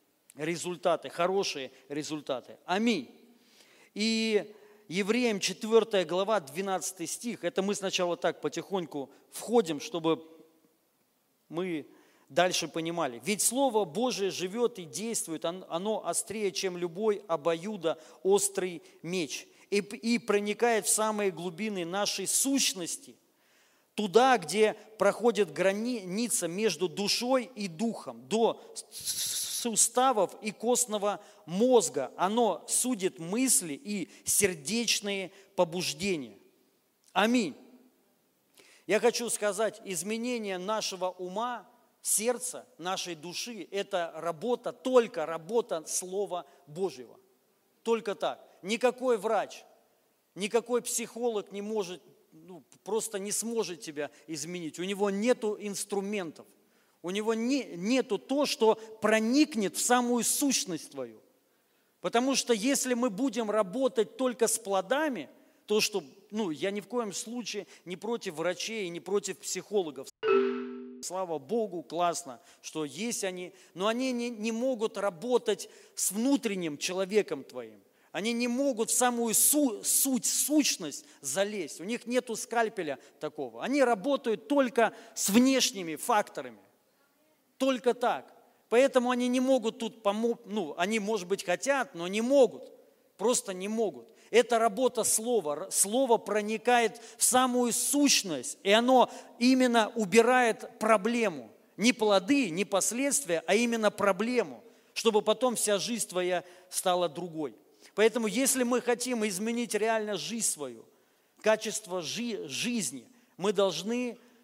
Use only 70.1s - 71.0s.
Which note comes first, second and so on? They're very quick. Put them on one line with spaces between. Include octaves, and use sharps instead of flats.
A4 G4 B3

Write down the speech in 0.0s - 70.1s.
результаты, хорошие результаты. Аминь. И Евреям 4 глава, 12 стих, это мы сначала так потихоньку входим, чтобы мы дальше понимали. Ведь Слово Божие живет и действует, оно острее, чем любой обоюдо острый меч, и, и проникает в самые глубины нашей сущности, туда, где проходит граница между душой и духом, до суставов и костного мозга. Оно судит мысли и сердечные побуждения. Аминь. Я хочу сказать, изменение нашего ума, сердца, нашей души– это работа, только работа Слова Божьего. Только так. Никакой врач, никакой психолог не может ну, просто не сможет тебя изменить. У него нет инструментов. У него не, нету то, что проникнет в самую сущность твою. Потому что если мы будем работать только с плодами, то что, ну, я ни в коем случае не против врачей, не против психологов.